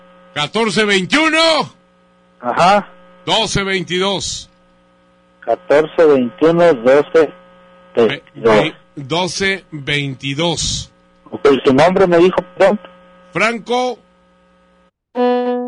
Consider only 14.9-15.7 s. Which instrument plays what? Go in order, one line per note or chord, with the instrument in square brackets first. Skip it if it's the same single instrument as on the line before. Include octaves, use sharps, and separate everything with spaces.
[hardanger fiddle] B3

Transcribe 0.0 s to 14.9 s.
1421 Ajá. 1222. 14, 21, 12, 22. 1222. Ok, su nombre me dijo, perdón. Franco